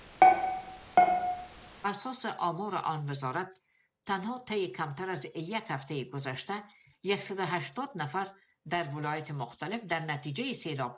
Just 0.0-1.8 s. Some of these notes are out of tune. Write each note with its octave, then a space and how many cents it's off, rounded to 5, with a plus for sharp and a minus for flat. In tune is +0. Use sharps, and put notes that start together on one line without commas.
F#5 +25
F#5 -35